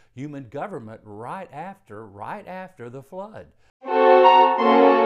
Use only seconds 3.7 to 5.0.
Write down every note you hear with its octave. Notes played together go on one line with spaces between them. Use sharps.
C4 F#4 A4
A#5
A#3 C#4 F#4 A4 C6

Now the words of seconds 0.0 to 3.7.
human government right after, right after the flood.